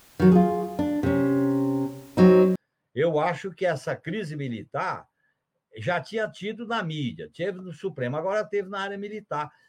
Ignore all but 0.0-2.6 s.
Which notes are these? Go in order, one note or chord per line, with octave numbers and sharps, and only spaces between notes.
D#3 F#3
F4 G#4
D4
C3 C#4
F#3 C4 D#4